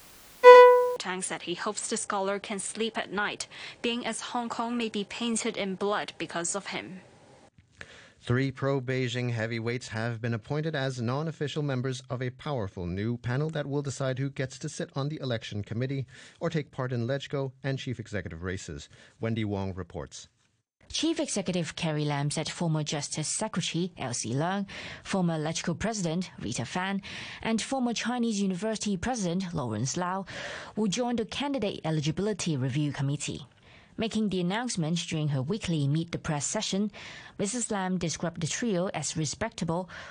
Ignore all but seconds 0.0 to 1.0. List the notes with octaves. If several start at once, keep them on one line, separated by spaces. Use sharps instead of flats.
B4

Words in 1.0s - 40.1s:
Tang said he hopes the scholar can sleep at night, being as Hong Kong may be painted in blood because of him. Three pro Beijing heavyweights have been appointed as non official members of a powerful new panel that will decide who gets to sit on the election committee or take part in LegCo and chief executive races. Wendy Wong reports. Chief Executive Carrie Lam said former Justice Secretary Elsie Leung, former LegCo President Rita Fan, and former Chinese University President Lawrence Lau will join the Candidate Eligibility Review Committee. Making the announcement during her weekly Meet the Press session, Mrs. Lam described the trio as respectable,